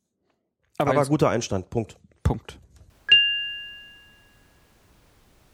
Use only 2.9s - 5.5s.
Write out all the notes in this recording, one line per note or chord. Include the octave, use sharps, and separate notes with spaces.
G#6 F7